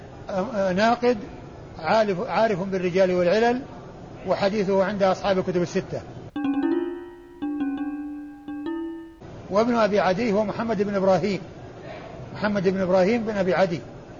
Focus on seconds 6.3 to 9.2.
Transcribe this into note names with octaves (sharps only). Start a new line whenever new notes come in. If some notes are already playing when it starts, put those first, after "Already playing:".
D4
C#4
D4
E4
F4
D4
C#4
D4
D4
E4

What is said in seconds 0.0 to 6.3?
آآ ناقد عارف, عارف بالرجال والعلل وحديثه عند أصحاب الكتب الستة.